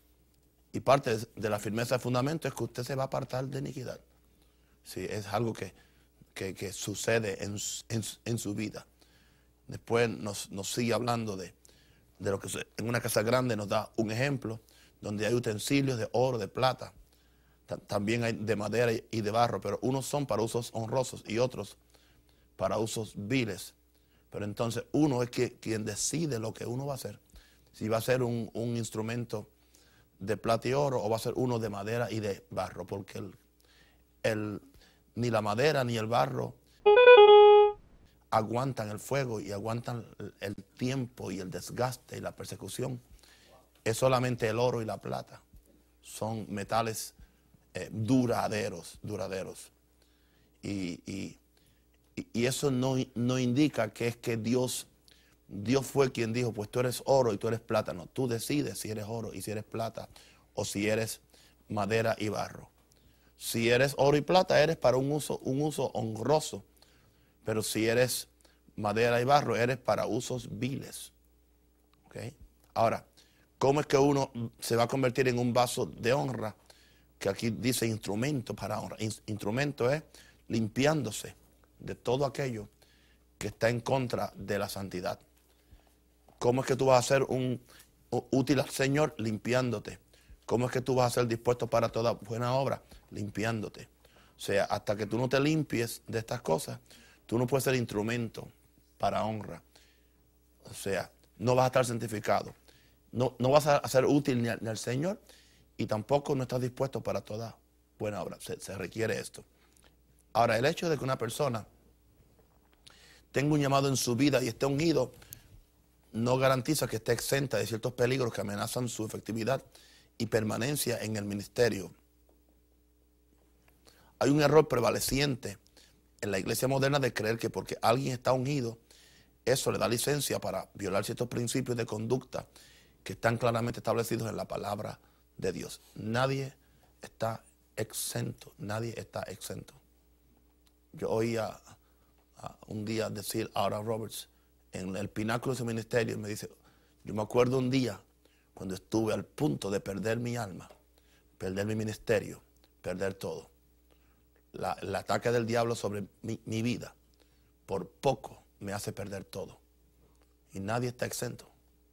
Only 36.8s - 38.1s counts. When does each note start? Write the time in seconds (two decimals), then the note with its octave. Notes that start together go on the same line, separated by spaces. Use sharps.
36.86 G#4
36.96 B4
37.07 B4
37.17 G#4
37.27 G#4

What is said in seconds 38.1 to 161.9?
aguantan el fuego y aguantan el tiempo y el desgaste y la persecución es solamente el oro y la plata. Son metales eh, duraderos, duraderos. Y, eso no, no, indica que es que Dios, Dios fue quien dijo, pues tú eres oro y tú eres plata. No, tú decides si eres oro y si eres plata o si eres madera y barro. Si eres oro y plata, eres para un uso, un uso honroso. Pero si eres madera y barro, eres para usos viles. Ahora, ¿Cómo es que uno se va a convertir en un vaso de honra? Que aquí dice instrumento para honra. Instrumento es limpiándose de todo aquello que está en contra de la santidad. ¿Cómo es que tú vas a ser un útil al Señor limpiándote? ¿Cómo es que tú vas a ser dispuesto para toda buena obra? Limpiándote. O sea, hasta que tú no te limpies de estas cosas, tú no puedes ser instrumento para honra. O sea, no vas a estar santificado. No, no vas a ser útil ni al, Señor y tampoco no estás dispuesto para toda buena obra. Se, requiere esto. Ahora, el hecho de que una persona tenga un llamado en su vida y esté unido, no garantiza que esté exenta de ciertos peligros que amenazan su efectividad y permanencia en el ministerio hay un error prevaleciente en la iglesia moderna de creer que porque alguien está ungido, eso le da licencia para violar ciertos principios de conducta que están claramente establecidos en la palabra de Dios. Nadie está exento, nadie está exento. Yo oía un día decir a Ara Roberts en el pináculo de su ministerio, me dice, yo me acuerdo un día cuando estuve al punto de perder mi alma, perder mi ministerio, perder todo el ataque del diablo sobre mi, vida, por poco me hace perder todo. Y nadie está exento.